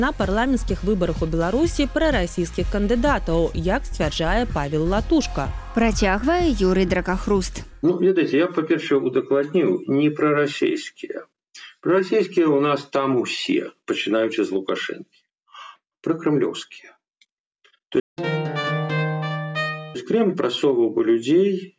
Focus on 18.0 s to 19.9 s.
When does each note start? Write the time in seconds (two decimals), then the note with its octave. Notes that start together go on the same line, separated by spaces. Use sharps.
18.18 F3
18.23 D#3 A#4
18.45 D3
18.56 D5
18.67 D#3
18.89 D#3 C5
19.22 D5
19.56 D#5